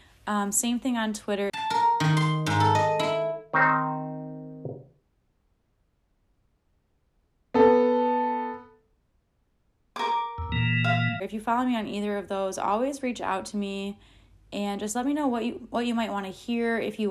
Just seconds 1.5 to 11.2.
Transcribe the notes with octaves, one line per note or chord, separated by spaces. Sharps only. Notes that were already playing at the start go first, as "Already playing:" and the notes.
A5
A#4
D#3
C6
G#2
A4
D#5
E4
D#3 C4 D#4 C5
B3 A4
A#4 D6
E2
A#2 E3 A#3
F5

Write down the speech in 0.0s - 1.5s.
um, same thing on Twitter.